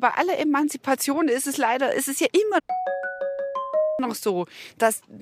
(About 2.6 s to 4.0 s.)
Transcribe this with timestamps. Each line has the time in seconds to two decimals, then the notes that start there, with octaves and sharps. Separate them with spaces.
2.69 F#5
2.87 C#5
3.03 F#6
3.21 C#5
3.39 C#5
3.55 C6
3.74 D#5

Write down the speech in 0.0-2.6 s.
bei aller Emanzipation ist es leider, ist es ja immer